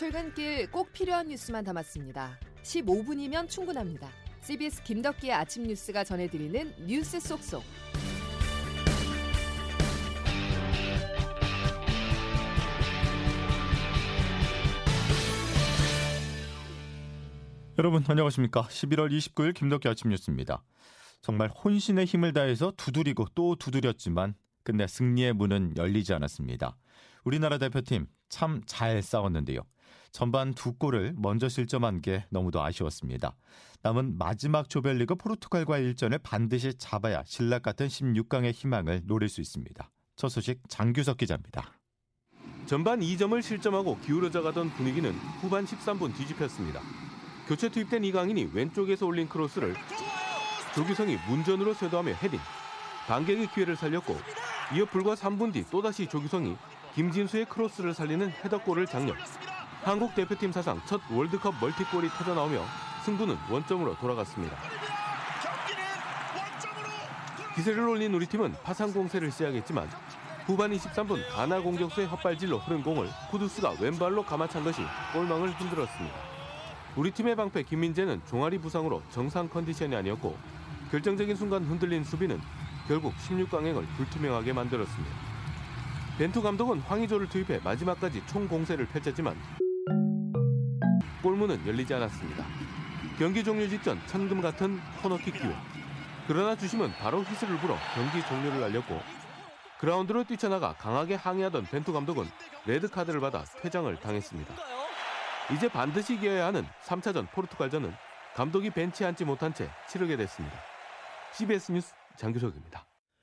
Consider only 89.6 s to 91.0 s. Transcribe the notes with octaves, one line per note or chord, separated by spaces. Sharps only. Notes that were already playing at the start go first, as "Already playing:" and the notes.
Already playing: F#4
D#3 G#3
C3
F#3 A#3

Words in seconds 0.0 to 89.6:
출근길 꼭 필요한 뉴스만 담았습니다. 15분이면 충분합니다. CBS 김덕기의 아침 뉴스가 전해드리는 뉴스 속속. 여러분 안녕하십니까? 11월 29일 김덕기 아침 뉴스입니다. 정말 혼신의 힘을 다해서 두드리고 또 두드렸지만 끝내 승리의 문은 열리지 않았습니다. 우리나라 대표팀 참 잘 싸웠는데요. 전반 두 골을 먼저 실점한 게 너무도 아쉬웠습니다. 남은 마지막 조별리그 포르투갈과의 일전을 반드시 잡아야 신락 같은 16강의 희망을 노릴 수 있습니다. 첫 소식 장규석 기자입니다. 전반 2점을 실점하고 기울어져 가던 분위기는 후반 13분 뒤집혔습니다. 교체 투입된 이강인이 왼쪽에서 올린 크로스를 조규성이 문전으로 쇄도하며 헤딩. 반격의 기회를 살렸고 이어 불과 3분 뒤 또다시 조규성이 김진수의 크로스를 살리는 헤더골을 작렬. 한국 대표팀 사상 첫 월드컵 멀티골이 터져 나오며 승부는 원점으로 돌아갔습니다. 기세를 올린 우리 팀은 파상 공세를 시작했지만 후반 23분 가나 공격수의 헛발질로 흐른 공을 쿠두스가 왼발로 감아찬 것이 골망을 흔들었습니다. 우리 팀의 방패 김민재는 종아리 부상으로 정상 컨디션이 아니었고 결정적인 순간 흔들린 수비는 결국 16강행을 불투명하게 만들었습니다. 벤투 감독은 황의조를 투입해 마지막까지 총 공세를 펼쳤지만